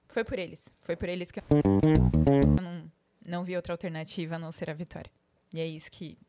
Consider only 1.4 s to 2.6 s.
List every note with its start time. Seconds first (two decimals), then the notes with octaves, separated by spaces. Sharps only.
1.51 D3
1.65 G2
1.83 D#3
1.95 B1
2.14 D#2
2.27 C#3
2.42 D2